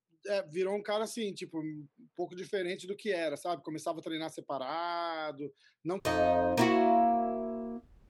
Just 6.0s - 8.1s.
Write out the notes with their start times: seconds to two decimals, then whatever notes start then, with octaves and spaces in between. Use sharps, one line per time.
6.05 F2 D#4
6.57 A#3 E4 F#4